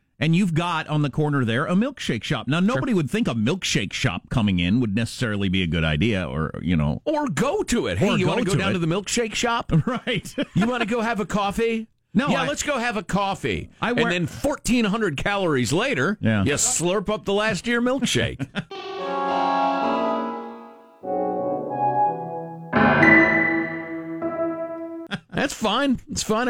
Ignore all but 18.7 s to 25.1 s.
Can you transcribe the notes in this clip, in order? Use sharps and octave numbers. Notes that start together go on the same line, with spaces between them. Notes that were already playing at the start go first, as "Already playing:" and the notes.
F#4 G4
F3 F#3 C#4 C#5
F4 E5 F5 G5 A#5
A#3 D4 E4 G#4 G#5 B5
B1 F#2 C4 F#4 G#4 C#5
D2 B2
C3 D4 F#4 G#5
E3
G1 D2
E3 A6 B6
E4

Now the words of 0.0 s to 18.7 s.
And you've got on the corner there a milkshake shop. Now, nobody would think a milkshake shop coming in would necessarily be a good idea, or, you know. Or go to it. Hey, you want to go down it. to the milkshake shop? Right. You want to go have a coffee? No, Yeah, I- let's go have a coffee. I and then 1,400 calories later, Yeah. you slurp up the last year milkshake.